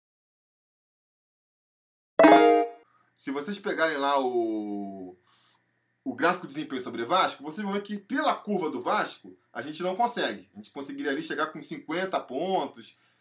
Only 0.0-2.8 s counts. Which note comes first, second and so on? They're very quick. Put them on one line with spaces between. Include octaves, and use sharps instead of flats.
E5 D#4 G#4 F5 A#4